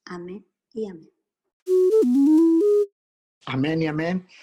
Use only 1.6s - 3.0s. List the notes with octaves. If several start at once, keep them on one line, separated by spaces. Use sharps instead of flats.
F#4
A4
B3
C#4
D#4
E4
G#4